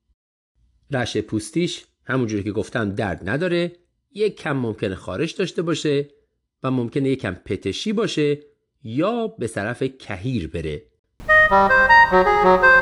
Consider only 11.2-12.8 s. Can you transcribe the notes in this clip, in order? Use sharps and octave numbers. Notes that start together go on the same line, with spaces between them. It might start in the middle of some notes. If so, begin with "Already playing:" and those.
D#5
G3
C5
A#5
F#3
G#4
F#3
C5